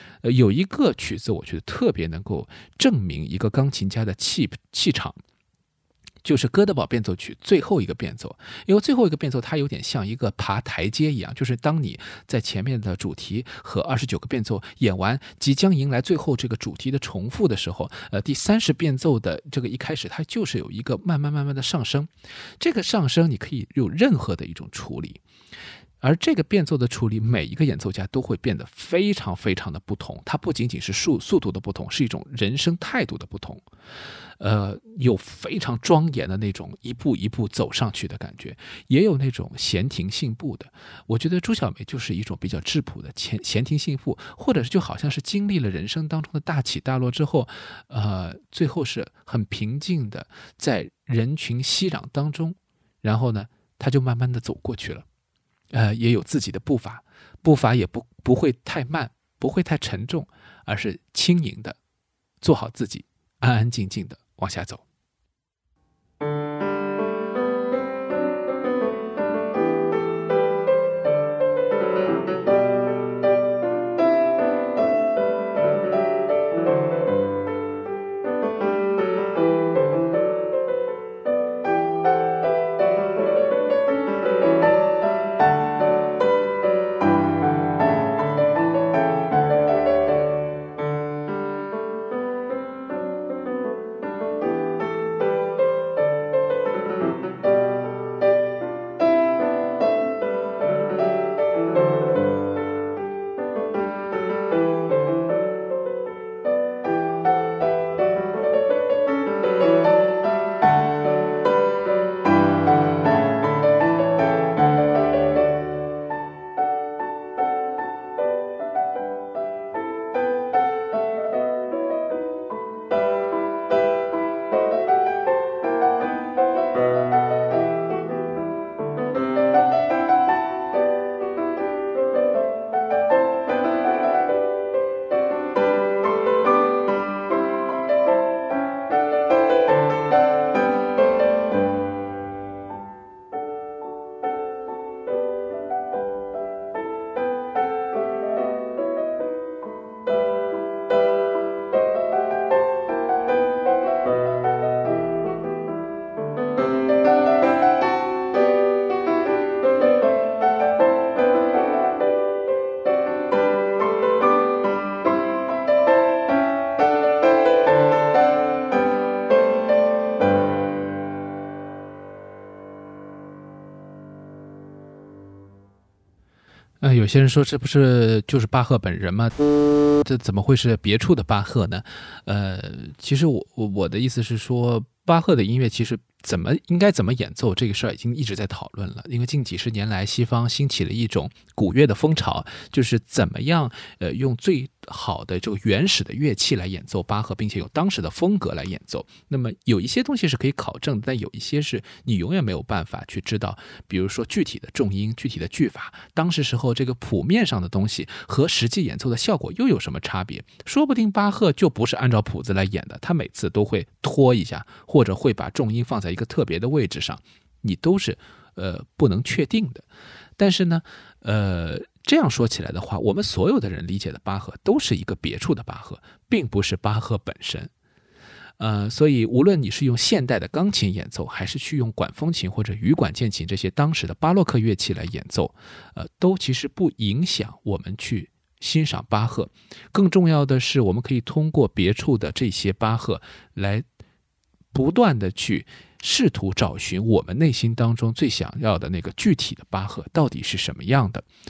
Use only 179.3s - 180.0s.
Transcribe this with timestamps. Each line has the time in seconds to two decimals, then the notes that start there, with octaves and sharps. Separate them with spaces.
179.39 D3